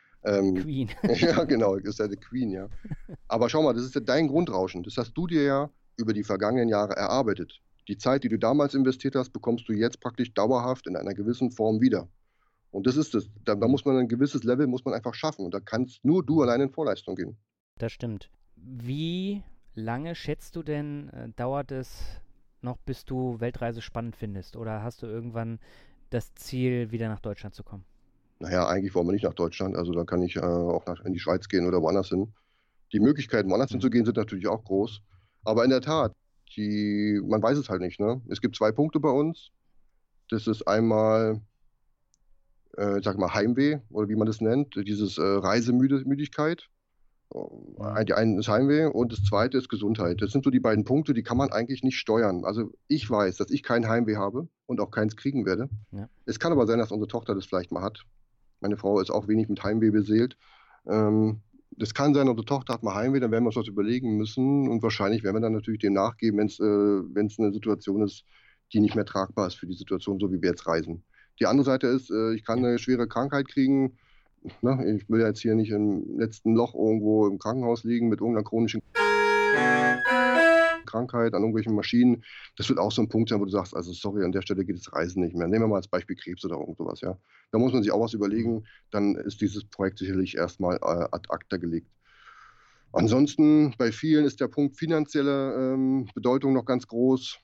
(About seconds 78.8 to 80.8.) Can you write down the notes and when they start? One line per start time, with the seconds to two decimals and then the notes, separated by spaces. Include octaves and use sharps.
78.95 G#3 A#4 G#6
79.53 B2 D3
80.06 B3 C4 B4
80.35 E4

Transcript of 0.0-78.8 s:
Ähm, Queen. ja, genau, ist ja die Queen, ja. Aber schau mal, das ist ja dein Grundrauschen. Das hast du dir ja über die vergangenen Jahre erarbeitet. Die Zeit, die du damals investiert hast, bekommst du jetzt praktisch dauerhaft in einer gewissen Form wieder. Und das ist es. Da, da muss man ein gewisses Level muss man einfach schaffen. Und da kannst nur du allein in Vorleistung gehen. Das stimmt. Wie lange schätzt du denn, äh, dauert es noch, bis du Weltreise spannend findest? Oder hast du irgendwann das Ziel, wieder nach Deutschland zu kommen? Naja, eigentlich wollen wir nicht nach Deutschland. Also da kann ich äh, auch nach, in die Schweiz gehen oder woanders hin. Die Möglichkeiten, woanders mhm. hinzugehen, sind natürlich auch groß. Aber in der Tat, die, man weiß es halt nicht. Ne? Es gibt zwei Punkte bei uns. Das ist einmal, äh, sag mal, Heimweh oder wie man das nennt, dieses äh, Reisemüdigkeit. Die eine ist Heimweh und das zweite ist Gesundheit. Das sind so die beiden Punkte, die kann man eigentlich nicht steuern. Also ich weiß, dass ich kein Heimweh habe und auch keins kriegen werde. Ja. Es kann aber sein, dass unsere Tochter das vielleicht mal hat. Meine Frau ist auch wenig mit Heimweh beseelt. Ähm, das kann sein, unsere Tochter hat mal Heimweh, dann werden wir uns was überlegen müssen und wahrscheinlich werden wir dann natürlich dem nachgeben, wenn es äh, eine Situation ist, die nicht mehr tragbar ist für die Situation, so wie wir jetzt reisen. Die andere Seite ist, äh, ich kann eine schwere Krankheit kriegen. Ne? Ich will jetzt hier nicht im letzten Loch irgendwo im Krankenhaus liegen mit irgendeiner chronischen